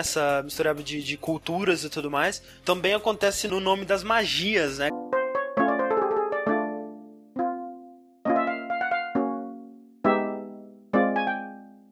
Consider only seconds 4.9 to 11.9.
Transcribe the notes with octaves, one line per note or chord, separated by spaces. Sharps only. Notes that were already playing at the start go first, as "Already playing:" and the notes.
Already playing: B3 D4 F4
C5
C#5
A3 C#4 F4 C#5
D5
C5
A4
G#4
G4
A4
G#4
D5
A3 D4 F4 D5
C4 F4
A#3 C#4 F4 D#5
E5
F5
F5
F#5
F5
A#3 C#4 F#4
G#3 B3 D#4 G4 E5
G#3 C4 F4 D5
G#5
G5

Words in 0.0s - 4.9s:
Essa mistureba de, de culturas e tudo mais, também acontece no nome das magias, né,